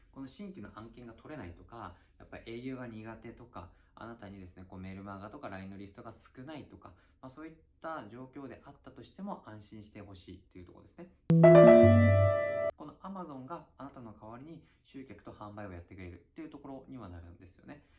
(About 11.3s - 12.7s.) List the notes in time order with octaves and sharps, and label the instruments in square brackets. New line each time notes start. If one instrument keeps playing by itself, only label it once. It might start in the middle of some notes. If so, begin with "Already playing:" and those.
Already playing: [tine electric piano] E3
[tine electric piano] F4 [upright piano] E5
[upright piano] D5
[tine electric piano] A#3 [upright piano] E5
[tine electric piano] G2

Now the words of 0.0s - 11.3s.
この新規の案件が取れないとか、やっぱり営業が苦手とか、あなたにですね、こうメールマガとか LINE のリストが少ないとか、まあ、そういった状況であったとしても安心してほしいっていうところですね。